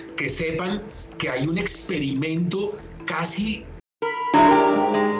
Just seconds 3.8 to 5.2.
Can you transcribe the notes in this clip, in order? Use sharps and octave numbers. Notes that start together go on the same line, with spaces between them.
A#4 B5
F#3 G#3 D4 E4
G4 A#4
G#2
G#3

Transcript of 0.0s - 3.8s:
que sepan que hay un experimento casi